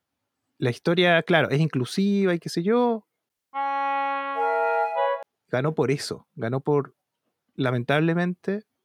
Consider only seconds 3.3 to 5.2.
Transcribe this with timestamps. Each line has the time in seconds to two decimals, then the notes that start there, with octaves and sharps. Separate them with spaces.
3.55 C#4 G#5
4.36 A#4 E5 G#5
4.96 B4 C#5